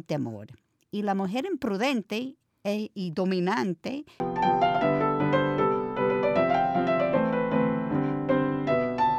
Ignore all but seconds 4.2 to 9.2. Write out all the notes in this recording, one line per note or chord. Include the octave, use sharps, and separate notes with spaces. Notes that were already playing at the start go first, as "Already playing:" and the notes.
Already playing: C3 F3 B3 G5
A5
C3 F3 B3 G5
F5
F5
D3 G3 B3 E5
A4
D3 G3 B3 B4
C5
C3 G3 B3 A4
C3 G3 B3 B4
B4
D5
C3 F3 C4 E5
F5
G5
C3 F3 C4 F5
E5
D5
E3 A3 C4 C5
B4
E3 A3 C4 B4
D3 G3 C4
D3 G3 C4 C5
B2 B3 E5
A5